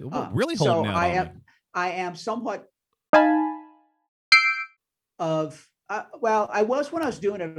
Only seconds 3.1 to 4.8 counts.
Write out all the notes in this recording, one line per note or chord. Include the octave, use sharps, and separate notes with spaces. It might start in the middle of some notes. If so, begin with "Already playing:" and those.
D#4 F5 G#5 A5 B5
E6 G6 C7 D7